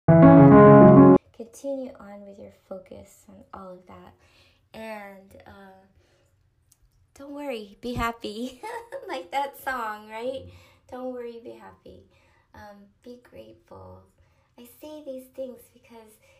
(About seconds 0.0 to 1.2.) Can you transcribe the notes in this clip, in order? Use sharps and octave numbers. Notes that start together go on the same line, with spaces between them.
E3
C#4
C#3
G#3
C#3
F#3
C#4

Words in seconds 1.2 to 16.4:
Continue on with your focus and all of that. And uh, don't worry, be happy. like that song, right? Don't worry, be happy um, be grateful. I say these things because